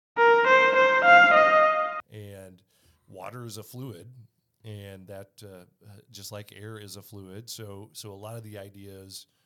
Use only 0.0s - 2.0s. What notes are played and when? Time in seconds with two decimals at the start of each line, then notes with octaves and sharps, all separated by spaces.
0.18 A#4
0.47 C5
0.76 C5
1.05 F5
1.34 D#5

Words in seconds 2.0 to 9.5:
And water is a fluid, and that uh, just like air is a fluid. So, so a lot of the ideas,